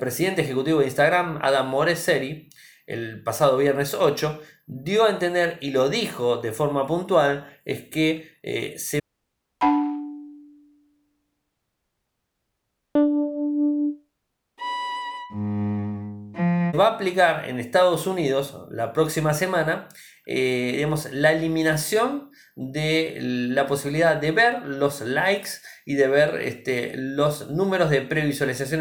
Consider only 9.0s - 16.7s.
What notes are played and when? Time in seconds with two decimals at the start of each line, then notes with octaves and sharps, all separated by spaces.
9.61 D4 F#5 A5 B5
12.95 D4
14.60 B5
15.31 G#2
16.36 F3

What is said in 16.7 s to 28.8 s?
va a aplicar en Estados Unidos la próxima semana eh, la eliminación de la posibilidad de ver los likes y de ver este, los números de previsualización